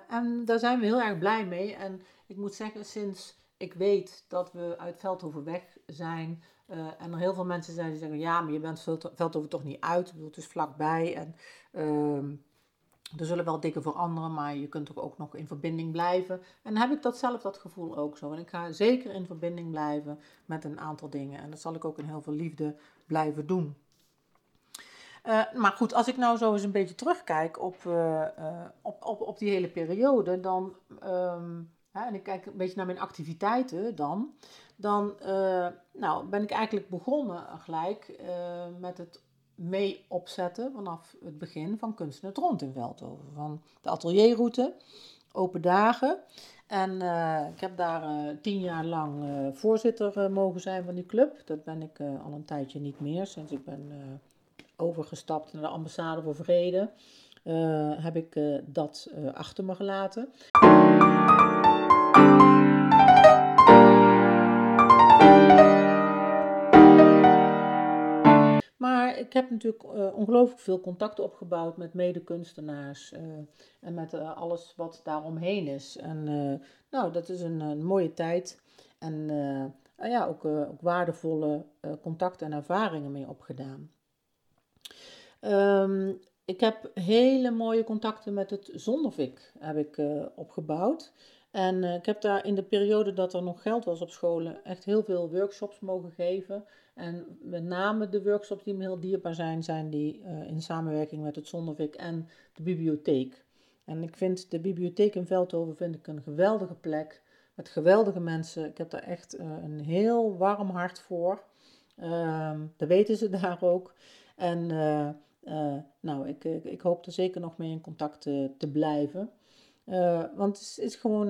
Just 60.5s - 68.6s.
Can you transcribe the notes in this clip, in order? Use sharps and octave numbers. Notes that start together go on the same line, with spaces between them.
D6
D#3 F#3 A3 D4 C6
D6
D#6
D6
A5
C6
D3 G3 C4 D6
C6
A5
G5
F#5
G5
D#5
F#5
C6
A#2 G3 A#3 D4 A#5
D6
C6
A#5
A5
D#3 G3 D4 G5
F#5
D#5
D#3 G3 A#3 D#4 F#5
D#5
F#5
D3 A3 D4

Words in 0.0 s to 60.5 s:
en daar zijn we heel erg blij mee. En ik moet zeggen, sinds ik weet dat we uit Veldhoven weg zijn. en er heel veel mensen zijn die zeggen: ja, maar je bent Veldhoven toch niet uit. Ik bedoel, het is vlakbij. En ehm, er zullen wel dingen veranderen, maar je kunt er ook nog in verbinding blijven. En heb ik dat zelf dat gevoel ook zo. En ik ga zeker in verbinding blijven met een aantal dingen. En dat zal ik ook in heel veel liefde blijven doen. Uh, maar goed, als ik nou zo eens een beetje terugkijk op, uh, uh, op, op, op die hele periode, dan, um, hè, en ik kijk een beetje naar mijn activiteiten dan, dan nou, ben ik eigenlijk begonnen gelijk met het mee opzetten vanaf het begin van Kunst het Rond in Veldhoven. Van de atelierroute, open dagen. En uh, ik heb daar uh, tien jaar lang uh, voorzitter mogen zijn van die club. Dat ben ik al een tijdje niet meer, sinds ik ben overgestapt naar de ambassade voor vrede. heb ik dat achter me gelaten.